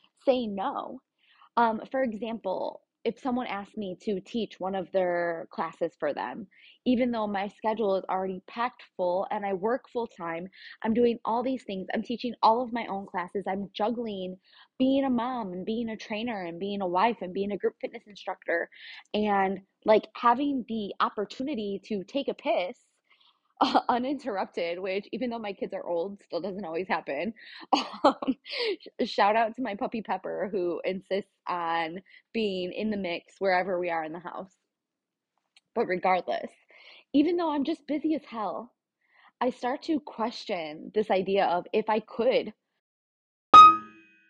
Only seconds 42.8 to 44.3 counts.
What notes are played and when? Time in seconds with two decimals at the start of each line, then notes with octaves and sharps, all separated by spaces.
43.54 D#6